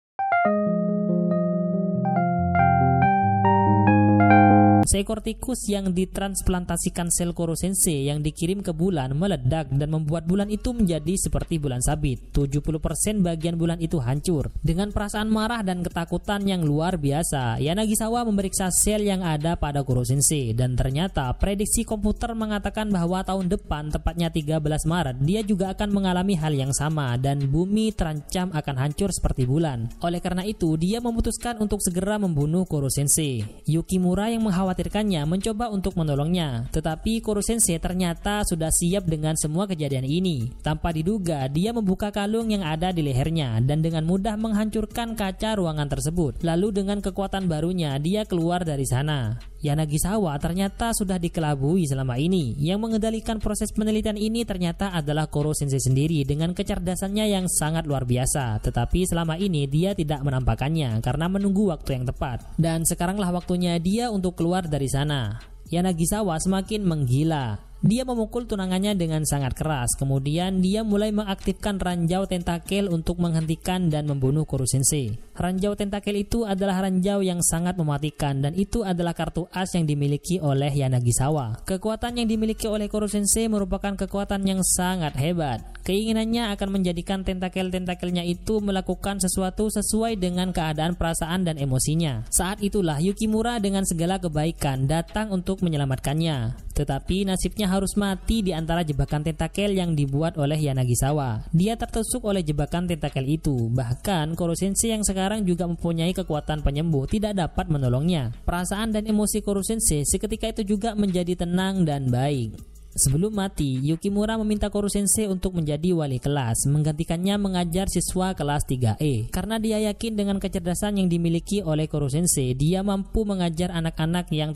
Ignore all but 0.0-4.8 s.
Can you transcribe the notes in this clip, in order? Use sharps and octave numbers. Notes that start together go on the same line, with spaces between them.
G5
F5
G#3 D#5
F3
G#3
F3
G3 D#5
G3
G3
C3
G5
F3 F5
F2
F5
C3 G5
C3
G3 G5
G#2
G3 A#5
G#2
G#2 G#5
G#2
F5
G#2 G5
G#2